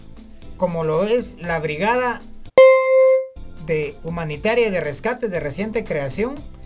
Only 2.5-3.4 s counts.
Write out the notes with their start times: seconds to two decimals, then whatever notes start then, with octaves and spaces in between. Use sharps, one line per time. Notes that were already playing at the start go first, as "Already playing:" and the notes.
2.58 C5